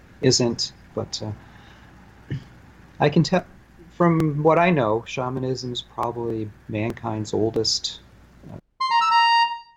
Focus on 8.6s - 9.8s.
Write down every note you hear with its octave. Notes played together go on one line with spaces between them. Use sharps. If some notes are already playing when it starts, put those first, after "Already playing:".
C6
A#5
E6
A#5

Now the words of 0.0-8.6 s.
isn't. But uh, I can tell from what I know, shamanism is probably mankind's oldest uh,